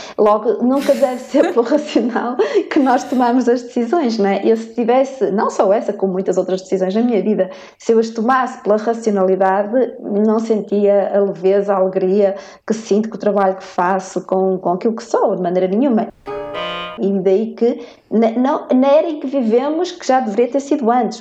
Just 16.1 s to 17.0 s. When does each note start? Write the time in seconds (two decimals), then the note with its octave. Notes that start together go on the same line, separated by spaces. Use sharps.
16.26 A#2 D3 G#4
16.54 F3 B4 D#5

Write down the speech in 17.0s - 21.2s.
e daí que, na, na era em que vivemos, que já deveria ter sido antes,